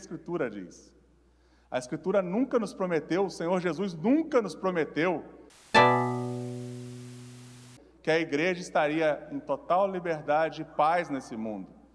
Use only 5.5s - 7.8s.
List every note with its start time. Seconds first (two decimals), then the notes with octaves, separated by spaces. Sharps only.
5.74 B2 B3 D5 E5 G#5 A5